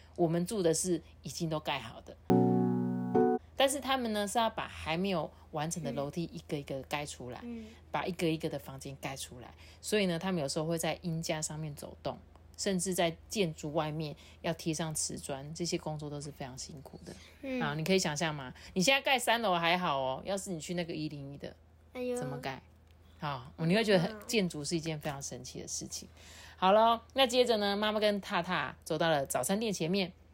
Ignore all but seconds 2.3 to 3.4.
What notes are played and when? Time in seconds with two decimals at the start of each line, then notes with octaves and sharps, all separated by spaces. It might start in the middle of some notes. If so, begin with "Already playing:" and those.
Already playing: B2 F#3 C#4 F#4 A4
3.14 B3 F#4 A4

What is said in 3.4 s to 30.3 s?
但是他们呢是要把还没有完成的楼梯一个一个盖出来，把一个一个的房间盖出来，所以呢，他们有时候会在阴架上面走动，甚至在建筑外面要贴上瓷砖，这些工作都是非常辛苦的。啊，你可以想象吗？你现在盖三楼还好哦，要是你去那个一零一的，怎么盖？好，你会觉得很建筑是一件非常神奇的事情。好了，那接着呢，妈妈跟踏踏走到了早餐店前面，